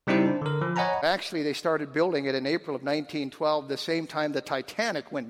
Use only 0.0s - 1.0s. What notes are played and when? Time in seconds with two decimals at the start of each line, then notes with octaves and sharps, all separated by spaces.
0.07 C#3 G3 C4 D#4 E4 C5
0.26 D4
0.42 D3 A#4
0.61 F3
0.76 C#5 D#5 F#5 G#5 A#5 B5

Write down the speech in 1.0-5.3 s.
Actually, they started building it in April of 1912, the same time the Titanic went